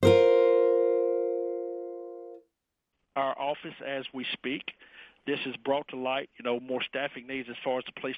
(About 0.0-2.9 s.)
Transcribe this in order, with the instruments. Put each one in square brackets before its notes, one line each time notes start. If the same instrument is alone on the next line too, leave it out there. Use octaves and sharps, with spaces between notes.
[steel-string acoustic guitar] F4 A#4 C5